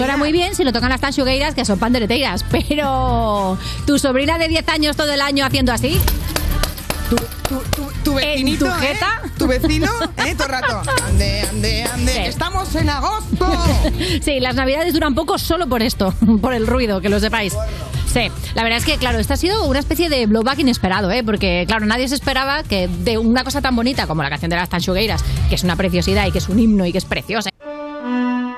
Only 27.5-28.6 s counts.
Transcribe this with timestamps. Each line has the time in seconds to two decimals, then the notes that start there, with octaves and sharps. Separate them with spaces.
27.62 D4
28.02 B3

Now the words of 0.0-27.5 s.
suena muy bien si lo tocan las tanchugueiras, que son pandereteiras, pero tu sobrina de 10 años todo el año haciendo así, Tu, tu, tu, tu ¿En tu jeta? ¿eh? Tu vecino, ¿eh? Todo el rato. Ande, ande, ande. Sí. Estamos en agosto. Sí, las navidades duran poco solo por esto, por el ruido, que lo sepáis. Sí, la verdad es que, claro, esto ha sido una especie de blowback inesperado, ¿eh? Porque, claro, nadie se esperaba que de una cosa tan bonita como la canción de las Tanchugueiras, que es una preciosidad y que es un himno y que es preciosa